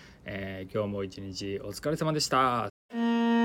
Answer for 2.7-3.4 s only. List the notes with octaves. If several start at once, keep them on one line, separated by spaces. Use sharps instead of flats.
A#3